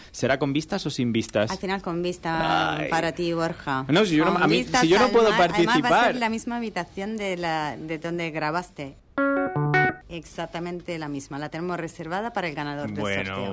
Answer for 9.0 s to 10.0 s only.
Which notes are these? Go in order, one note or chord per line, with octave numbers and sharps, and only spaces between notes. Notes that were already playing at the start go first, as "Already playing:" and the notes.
C#4
F#4
D3
F#4